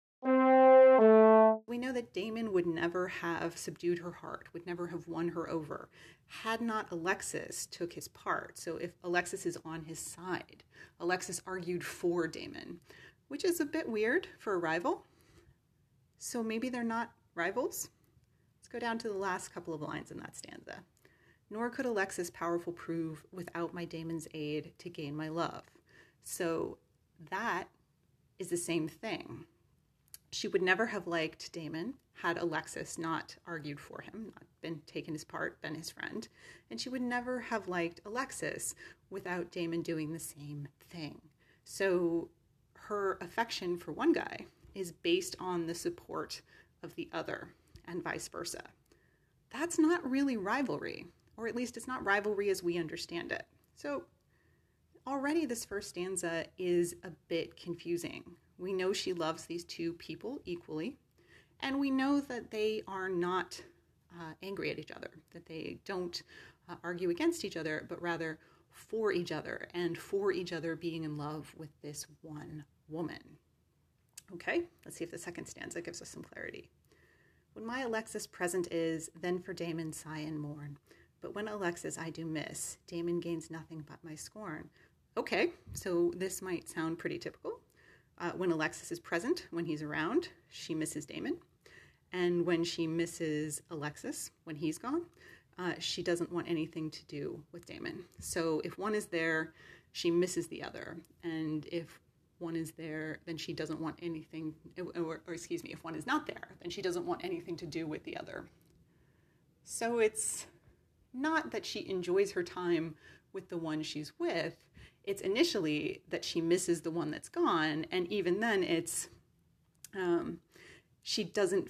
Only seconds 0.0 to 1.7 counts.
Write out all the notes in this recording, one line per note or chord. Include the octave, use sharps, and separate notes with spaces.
C4
A3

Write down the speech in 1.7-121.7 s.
we know that Damon would never have subdued her heart, would never have won her over, had not Alexis took his part. So if Alexis is on his side, Alexis argued for Damon, which is a bit weird for a rival. So maybe they're not rivals. Let's go down to the last couple of lines in that stanza nor could Alexis powerful prove without my Damon's aid to gain my love. So that is the same thing. She would never have liked Damon had Alexis not argued for him, not been taken his part, been his friend. And she would never have liked Alexis without Damon doing the same thing. So her affection for one guy is based on the support of the other, and vice versa. That's not really rivalry or at least it's not rivalry as we understand it. So, already this first stanza is a bit confusing. We know she loves these two people equally, and we know that they are not uh, angry at each other, that they don't uh, argue against each other, but rather for each other, and for each other being in love with this one woman. Okay, let's see if the second stanza gives us some clarity. When my Alexis present is, then for Damon sigh and mourn. But when Alexis I do miss, Damon gains nothing but my scorn. Okay, so this might sound pretty typical. Uh, when Alexis is present, when he's around, she misses Damon. And when she misses Alexis, when he's gone, uh, she doesn't want anything to do with Damon. So if one is there, she misses the other. And if one is there, then she doesn't want anything, or, or excuse me, if one is not there, then she doesn't want anything to do with the other. So it's not that she enjoys her time with the one she's with. It's initially that she misses the one that's gone. And even then, it's um, she doesn't